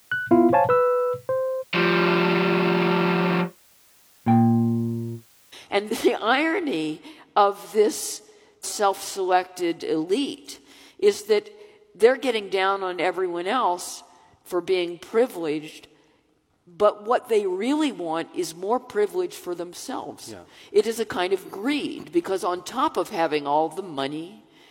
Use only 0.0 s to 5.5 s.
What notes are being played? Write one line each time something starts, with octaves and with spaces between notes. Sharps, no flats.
F#6
B3 E4 F4 F5
C5 C#5 F5 G#5 A5
B4 E6
C5
F3 G3
A#2 G5